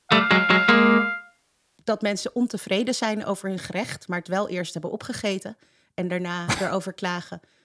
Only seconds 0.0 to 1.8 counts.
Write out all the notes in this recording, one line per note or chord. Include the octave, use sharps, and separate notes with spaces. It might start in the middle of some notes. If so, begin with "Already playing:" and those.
G3 A3 F5
F#3 G#3
F#3 G#3
G#3 A#3